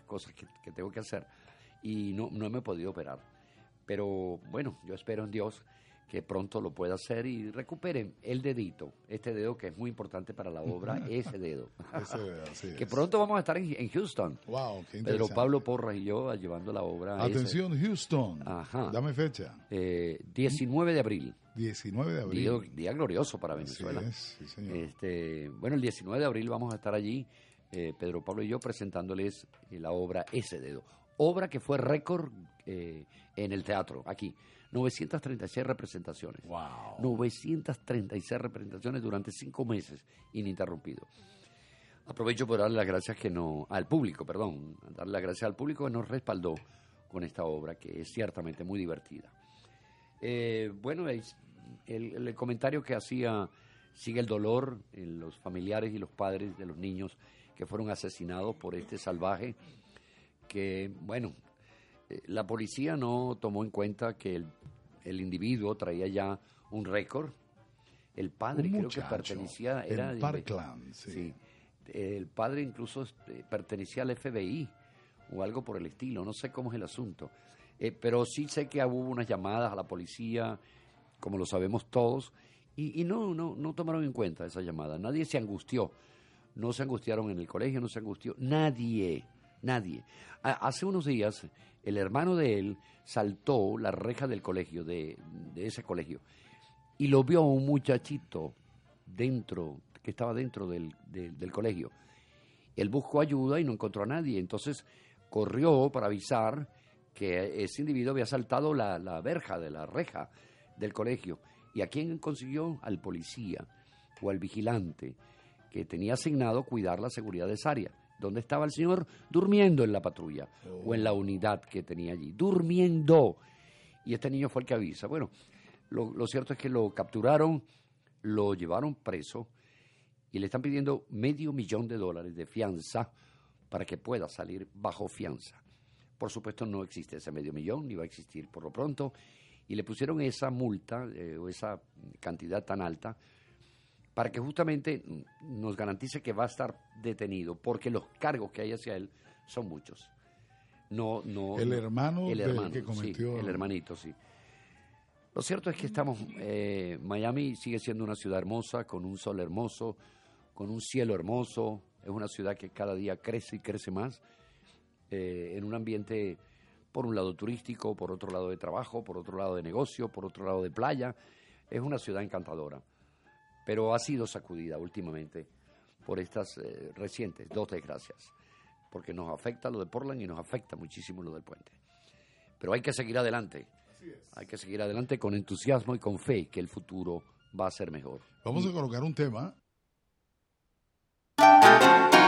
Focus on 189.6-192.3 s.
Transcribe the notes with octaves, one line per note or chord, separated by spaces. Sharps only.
D4 E5 G5
B2 G#3 A3 F4 G4 A4
F3 A3 C#4 F#4 C5
E3 F#3 A#3 D#4 F4 F#4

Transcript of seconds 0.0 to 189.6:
cosas que, que tengo que hacer. Y no, no me he podido operar. Pero bueno, yo espero en Dios que pronto lo pueda hacer y recuperen el dedito, este dedo que es muy importante para la obra, ese dedo. Ese dedo, así que es. pronto vamos a estar en, en Houston. Wow, qué Pedro. Pablo Porras y yo llevando la obra. ese, Atención, Houston. Ajá. Dame fecha. eh, 19 de abril. 19 de abril. Día, día glorioso para Venezuela. es, sí, señor. Este, bueno, el 19 de abril vamos a estar allí, eh, Pedro Pablo y yo, presentándoles eh, la obra Ese Dedo. Obra que fue récord eh, en el teatro, aquí. 936 representaciones. Wow. 936 representaciones durante cinco meses, ininterrumpido. Aprovecho por darle las gracias que no, al público, perdón, darle las gracias al público que nos respaldó con esta obra, que es ciertamente muy divertida. Eh, bueno, el, el comentario que hacía sigue el dolor en los familiares y los padres de los niños que fueron asesinados por este salvaje que, bueno, la policía no tomó en cuenta que el, el individuo traía ya un récord. El padre Un creo que pertenecía... en Era de- Parkland, sí. El padre incluso este, pertenecía al FBI o algo por el estilo, no sé cómo es el asunto. Eh, pero sí sé que hubo unas llamadas a la policía, como lo sabemos todos, y, y no, no, no tomaron en cuenta esa llamada. Nadie se angustió. No se angustiaron en el colegio, no se angustió. Nadie, nadie. Hace unos días, el hermano de él saltó la reja del colegio, de, de ese colegio, y lo vio un muchachito dentro, que estaba dentro del, del- del colegio. Él buscó ayuda y no encontró a nadie. Entonces corrió para avisar que ese individuo había saltado la, la verja de la reja del colegio. ¿Y a quién consiguió? Al policía o al vigilante que tenía asignado cuidar la seguridad de esa área. ¿Dónde estaba el señor? Durmiendo en la patrulla o en la unidad que tenía allí. Durmiendo. Y este niño fue el que avisa. Bueno, lo, lo cierto es que lo capturaron, lo llevaron preso y le están pidiendo medio millón de dólares de fianza para que pueda salir bajo fianza. Por supuesto no existe ese medio millón, ni va a existir por lo pronto, y le pusieron esa multa eh, o esa cantidad tan alta para que justamente nos garantice que va a estar detenido, porque los cargos que hay hacia él son muchos. No, no, El no- hermano el hermano, que sí, cometió- el hermanito, sí. Lo cierto es que estamos, eh, Miami sigue siendo una ciudad hermosa, con un sol hermoso, con un cielo hermoso, es una ciudad que cada día crece y crece más, eh, en un ambiente, por un lado turístico, por otro lado de trabajo, por otro lado de negocio, por otro lado de playa, es una ciudad encantadora, pero ha sido sacudida últimamente por estas eh, recientes dos desgracias, porque nos afecta lo de Portland y nos afecta muchísimo lo del puente. Pero hay que seguir adelante. Hay que seguir adelante con entusiasmo y con fe que el futuro va a ser mejor. Vamos a colocar un tema